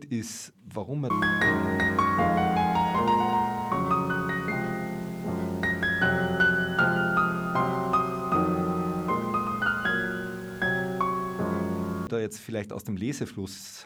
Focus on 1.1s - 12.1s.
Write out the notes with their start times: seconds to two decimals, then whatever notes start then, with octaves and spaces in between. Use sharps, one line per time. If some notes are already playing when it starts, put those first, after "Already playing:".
Already playing: G#2 F3 G#3 C6 C#6
1.22 G#6
1.41 F#2 D#3 G#3 A#6
1.80 A#6
1.99 C#6
2.18 F2 D#3 G#3 F5
2.37 F#5
2.57 G#5
2.75 A#5
2.94 A#2 G#3 C6
3.08 A#5
3.20 F#5
3.33 A#5
3.71 F2 C#3 F#3 C#6
3.91 D#6
4.10 F#6
4.29 A#6
4.48 C3 F3 G#3 C7
5.24 F#2 F3 G#3
5.63 A#6
5.83 G#6
6.01 F2 C3 F#3 F#6
6.40 F#6
6.78 C3 F3 G#3 F6
7.17 D#6
7.55 C3 F#3 C6
7.93 D#6
8.32 F2 D#3 F#3 D#6
9.08 A#2 G#3 C6
9.34 D#6
9.47 D#6
9.62 F#6
9.66 F6
9.85 A#2 F#3 G#6
10.62 C3 F#3 G#6
11.01 C#6
11.39 F#2 F3 G#3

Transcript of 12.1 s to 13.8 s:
da jetzt vielleicht aus dem Lesefluss